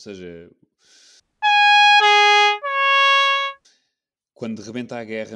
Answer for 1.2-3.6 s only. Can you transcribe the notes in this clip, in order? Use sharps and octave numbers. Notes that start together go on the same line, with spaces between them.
G#5
G#4
C#5